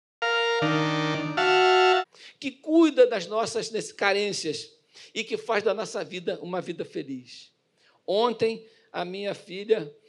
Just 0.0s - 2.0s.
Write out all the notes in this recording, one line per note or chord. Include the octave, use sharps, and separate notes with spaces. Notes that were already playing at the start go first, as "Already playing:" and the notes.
A#4 F5
D#3 D4
F#4 E5 F5 A5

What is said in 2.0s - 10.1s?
que cuida das nossas carências e que faz da nossa vida uma vida feliz. Ontem, a minha filha